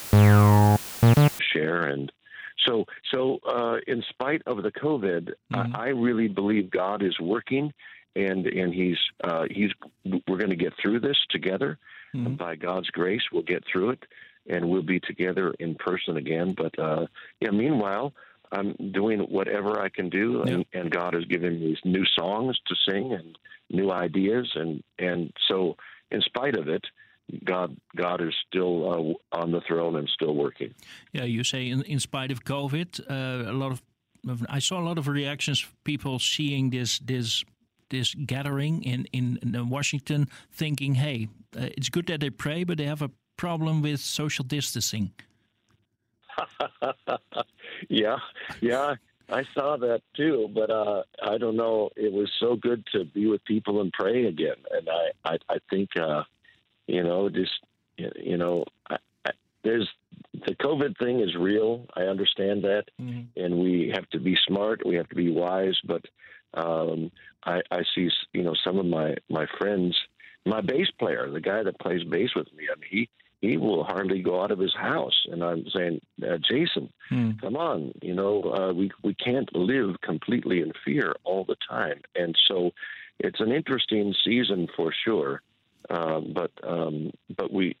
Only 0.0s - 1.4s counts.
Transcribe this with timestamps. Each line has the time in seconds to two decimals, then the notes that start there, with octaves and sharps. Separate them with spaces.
0.13 G#2
1.03 A#2
1.17 D3